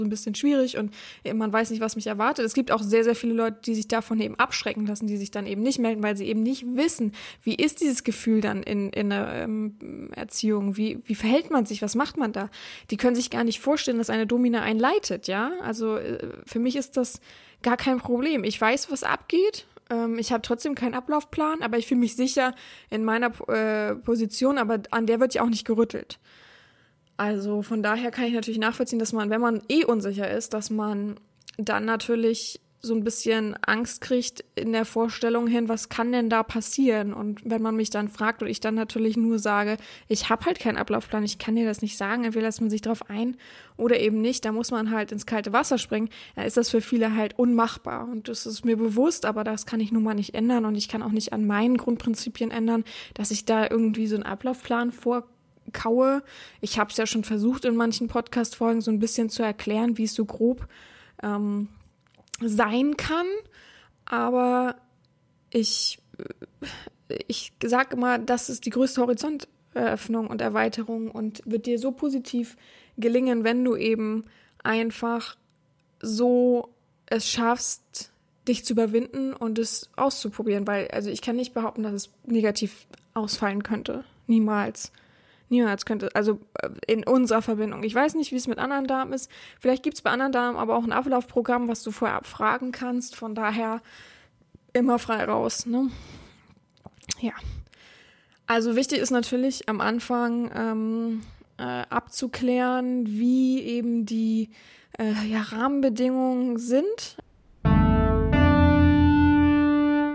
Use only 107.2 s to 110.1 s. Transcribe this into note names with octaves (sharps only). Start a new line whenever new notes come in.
G1 E2 G2 A3
E1 F2 C4 D4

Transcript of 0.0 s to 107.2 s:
ein bisschen schwierig und man weiß nicht, was mich erwartet. Es gibt auch sehr, sehr viele Leute, die sich davon eben abschrecken lassen, die sich dann eben nicht melden, weil sie eben nicht wissen, wie ist dieses Gefühl dann in, in der ähm, Erziehung, wie, wie verhält man sich, was macht man da? Die können sich gar nicht vorstellen, dass eine Domina einleitet, ja. Also äh, für mich ist das gar kein Problem. Ich weiß, was abgeht ähm, ich habe trotzdem keinen Ablaufplan, aber ich fühle mich sicher in meiner äh, Position, aber an der wird ja auch nicht gerüttelt. Also von daher kann ich natürlich nachvollziehen, dass man, wenn man eh unsicher ist, dass man dann natürlich so ein bisschen Angst kriegt in der Vorstellung hin, was kann denn da passieren? Und wenn man mich dann fragt und ich dann natürlich nur sage, ich habe halt keinen Ablaufplan, ich kann dir das nicht sagen, entweder lässt man sich drauf ein oder eben nicht, da muss man halt ins kalte Wasser springen, dann ist das für viele halt unmachbar. Und das ist mir bewusst, aber das kann ich nun mal nicht ändern und ich kann auch nicht an meinen Grundprinzipien ändern, dass ich da irgendwie so einen Ablaufplan vorkaue. Ich habe es ja schon versucht, in manchen Podcast-Folgen so ein bisschen zu erklären, wie es so grob ähm, sein kann, aber ich, ich sage immer, das ist die größte Horizonteröffnung und Erweiterung und wird dir so positiv gelingen, wenn du eben einfach so es schaffst, dich zu überwinden und es auszuprobieren, weil also ich kann nicht behaupten, dass es negativ ausfallen könnte. Niemals. Niemals könnte, also äh, in unserer Verbindung. Ich weiß nicht, wie es mit anderen Damen ist. Vielleicht gibt es bei anderen Damen aber auch ein Ablaufprogramm, was du vorher abfragen kannst. Von daher immer frei raus. Ne? Ja. Also wichtig ist natürlich am Anfang ähm, äh, abzuklären, wie eben die äh, ja, Rahmenbedingungen sind.